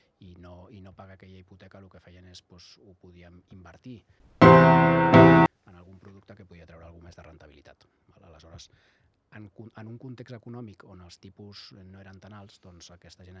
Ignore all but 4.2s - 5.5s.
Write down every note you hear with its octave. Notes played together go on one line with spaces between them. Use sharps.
E2 C3 E3 C5 C6
E2 C3 E3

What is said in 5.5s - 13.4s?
en algun producte que podia treure alguna més de rentabilitat. Val? Aleshores, en, en un context econòmic on els tipus no eren tan alts, doncs aquesta gent